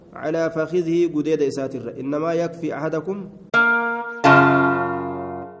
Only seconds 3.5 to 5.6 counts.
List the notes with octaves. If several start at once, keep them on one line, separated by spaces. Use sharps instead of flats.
A#3
F#2 C#3 F4 A5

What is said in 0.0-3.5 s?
على فخذه قديد إساتر. إنما يكفي أحدكم